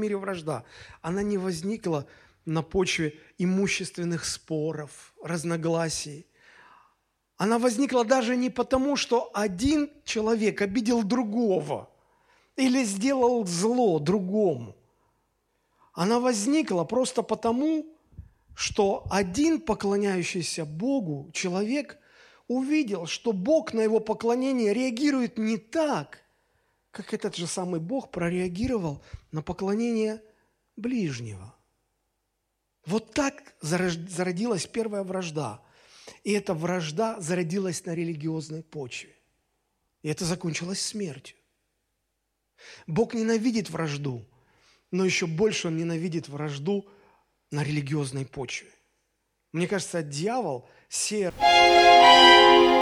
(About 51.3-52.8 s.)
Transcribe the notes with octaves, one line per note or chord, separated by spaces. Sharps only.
C4 F4 G#4 F5 G#5
F5 G#5
G5 B5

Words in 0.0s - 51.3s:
мире вражда, она не возникла на почве имущественных споров, разногласий. Она возникла даже не потому, что один человек обидел другого или сделал зло другому. Она возникла просто потому, что один поклоняющийся Богу человек увидел, что Бог на его поклонение реагирует не так, как этот же самый Бог прореагировал на поклонение ближнего. Вот так зародилась первая вражда. И эта вражда зародилась на религиозной почве. И это закончилось смертью. Бог ненавидит вражду, но еще больше Он ненавидит вражду на религиозной почве. Мне кажется, дьявол, сея